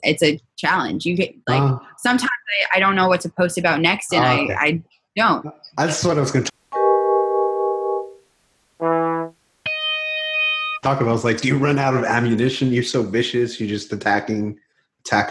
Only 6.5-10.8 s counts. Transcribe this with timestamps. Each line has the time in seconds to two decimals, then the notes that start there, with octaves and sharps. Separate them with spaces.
6.72 G4 A#4 B4 D#5 G#5 C#6
8.80 E3
9.66 D#5